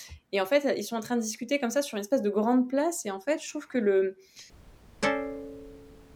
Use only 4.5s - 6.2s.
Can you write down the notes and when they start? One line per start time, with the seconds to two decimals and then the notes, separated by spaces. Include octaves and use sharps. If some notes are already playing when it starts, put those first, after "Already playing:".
5.03 C#4 A4 C5 D5